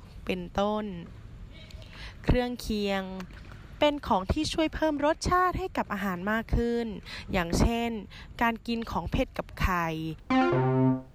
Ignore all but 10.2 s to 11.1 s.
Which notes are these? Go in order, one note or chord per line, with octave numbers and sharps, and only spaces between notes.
C4
F4
C3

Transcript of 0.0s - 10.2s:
เป็นต้นเครื่องเคียงเป็นของที่ช่วยเพิ่มรสชาติให้กับอาหารมากขึ้นอย่างเช่นการกินของเผ็ดกับไข่